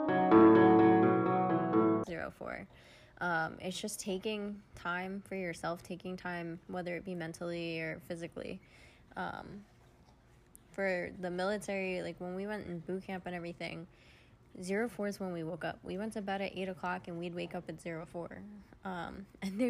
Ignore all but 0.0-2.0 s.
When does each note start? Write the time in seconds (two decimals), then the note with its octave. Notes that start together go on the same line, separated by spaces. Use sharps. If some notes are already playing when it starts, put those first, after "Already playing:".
Already playing: C#4 D#4
0.08 F#3
0.31 A2
0.55 F#3
0.79 F#3
1.03 B2
1.26 F#3
1.49 E3
1.73 A2